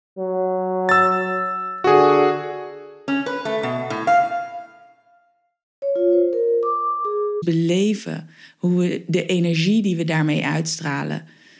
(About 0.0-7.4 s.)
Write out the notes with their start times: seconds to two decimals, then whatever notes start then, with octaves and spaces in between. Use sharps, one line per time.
0.18 F#3
0.89 E6 A6
1.84 D3 F#4 G#4
3.08 C#4
3.26 B4
3.45 A3
3.63 B2
3.90 A2
4.07 F5
5.82 C#5
5.96 F4
6.13 C5
6.33 A#4
6.63 D6
7.05 G#4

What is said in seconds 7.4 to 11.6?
beleven, hoe we de energie die we daarmee uitstralen